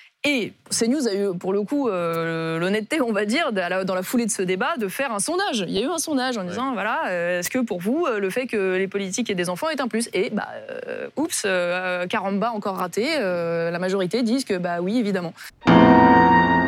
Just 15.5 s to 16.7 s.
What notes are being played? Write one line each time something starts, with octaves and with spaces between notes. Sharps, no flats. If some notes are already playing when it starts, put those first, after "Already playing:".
A#1 F2 A2 B3 A#5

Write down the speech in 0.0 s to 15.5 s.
Et CNews a eu, pour le coup, euh, l'honnêteté, on va dire, dans la foulée de ce débat, de faire un sondage. Il y a eu un sondage en disant, voilà, euh, est-ce que pour vous, euh, le fait que les politiques aient des enfants est un plus? Et, bah, oups, caramba, encore raté. la majorité disent que, bah oui, évidemment.